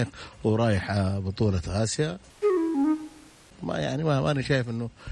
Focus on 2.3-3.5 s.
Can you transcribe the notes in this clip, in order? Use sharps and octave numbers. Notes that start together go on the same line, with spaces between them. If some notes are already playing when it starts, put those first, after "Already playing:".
G#4
F#4
E4
C#4
D#4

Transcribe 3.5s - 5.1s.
ما يعني ما أنا شايف إنه